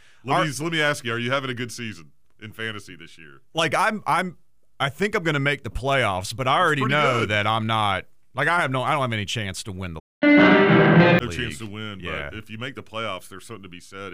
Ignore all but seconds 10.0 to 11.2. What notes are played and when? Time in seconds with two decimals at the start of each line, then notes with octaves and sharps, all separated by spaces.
10.23 D4
10.37 F#2 B2 G3 D#4
10.51 G3
10.69 B2 D#3 E3
10.96 F3 C5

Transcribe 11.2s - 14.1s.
No league. chance to win. Yeah. But if you make the playoffs, there's something to be said.